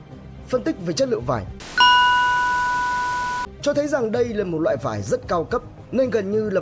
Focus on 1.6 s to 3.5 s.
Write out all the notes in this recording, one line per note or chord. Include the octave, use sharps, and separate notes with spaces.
B5 F#6